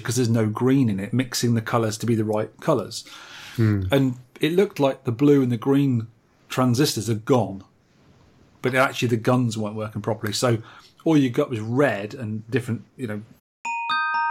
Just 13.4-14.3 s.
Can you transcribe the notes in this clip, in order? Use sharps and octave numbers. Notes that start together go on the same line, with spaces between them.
A#5 D#7
D#6 G6
A#5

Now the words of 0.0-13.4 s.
Because there's no green in it, mixing the colours to be the right colours. Hmm. And it looked like the blue and the green transistors are gone, but actually the guns weren't working properly. So all you got was red and different, you know,